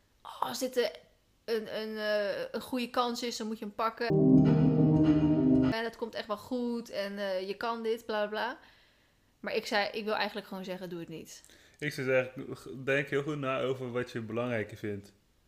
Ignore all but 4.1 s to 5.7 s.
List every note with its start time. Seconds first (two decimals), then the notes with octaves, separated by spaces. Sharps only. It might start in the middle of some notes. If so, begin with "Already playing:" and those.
Already playing: D#3 G3
4.19 C3
4.33 D#3
4.48 A#3
4.62 A#3
4.78 D#3
4.93 D#4
5.07 D#4
5.22 D#4
5.36 C3
5.51 C3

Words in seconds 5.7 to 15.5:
En het komt echt wel goed. En eh, je kan dit, bla bla bla. Maar ik, zei, ik wil eigenlijk gewoon zeggen, doe het niet. Ik zou zeggen, denk heel goed na over wat je belangrijker vindt.